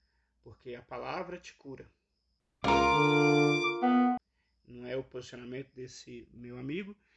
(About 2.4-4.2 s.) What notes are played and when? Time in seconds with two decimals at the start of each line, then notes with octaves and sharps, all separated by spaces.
2.64 C#2 F4 A#4 D6
2.93 D3
3.82 B3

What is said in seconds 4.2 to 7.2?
não é o posicionamento desse meu amigo